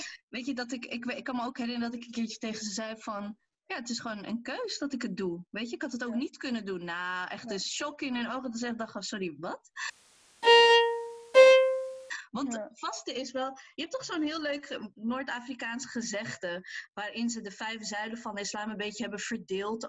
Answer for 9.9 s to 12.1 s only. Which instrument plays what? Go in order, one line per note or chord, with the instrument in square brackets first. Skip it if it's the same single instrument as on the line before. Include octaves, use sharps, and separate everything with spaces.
[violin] A#4
C5